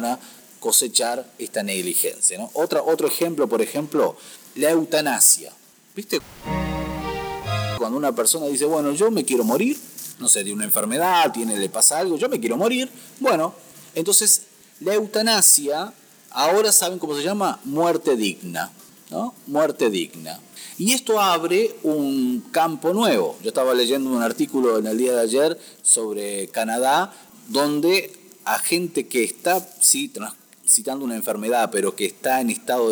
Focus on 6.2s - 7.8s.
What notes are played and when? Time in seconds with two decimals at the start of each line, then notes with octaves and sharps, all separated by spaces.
6.44 C2 D#3 F#3 C#5 A#5
6.98 G4 A#4
7.44 G#2 C5 E5 F5 D#6 G#6